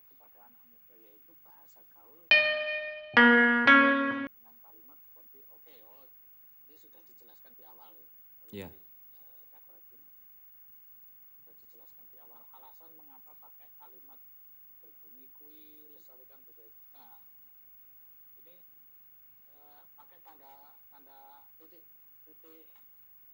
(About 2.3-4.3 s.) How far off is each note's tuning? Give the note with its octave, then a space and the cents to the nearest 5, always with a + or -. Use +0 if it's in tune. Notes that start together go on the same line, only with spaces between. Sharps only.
D#5 -35
A#3 +35
C#4 -10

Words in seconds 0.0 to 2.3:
kepada anak muda yaitu bahasa gaul